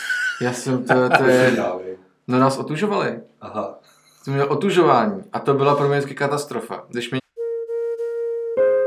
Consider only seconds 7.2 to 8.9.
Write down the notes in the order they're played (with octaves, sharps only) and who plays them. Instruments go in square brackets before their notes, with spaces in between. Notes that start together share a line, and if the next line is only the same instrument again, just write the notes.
[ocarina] A#4
A#4
A#4
[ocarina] G#4 [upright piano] C5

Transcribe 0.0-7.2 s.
Já jsem, to, to je... No nás otužovali. Aha. jsem měl otužování a to byla pro mě vždycky katastrofa. Když mě